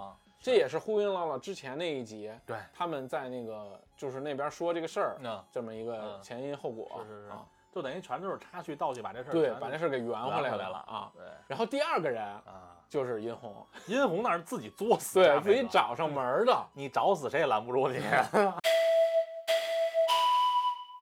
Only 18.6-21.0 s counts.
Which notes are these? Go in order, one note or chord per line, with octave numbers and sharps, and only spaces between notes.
E5
E5
B5